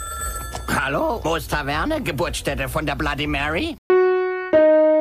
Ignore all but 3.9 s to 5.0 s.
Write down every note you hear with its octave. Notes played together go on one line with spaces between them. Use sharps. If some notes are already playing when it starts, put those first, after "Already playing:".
Already playing: F#4
D#4